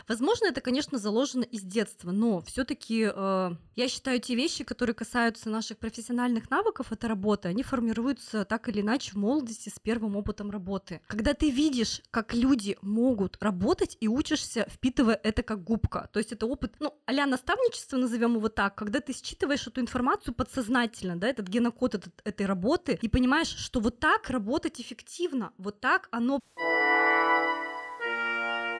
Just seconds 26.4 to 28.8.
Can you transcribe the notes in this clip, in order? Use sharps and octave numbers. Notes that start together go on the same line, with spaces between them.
D3 E3 B5
A#2 A#4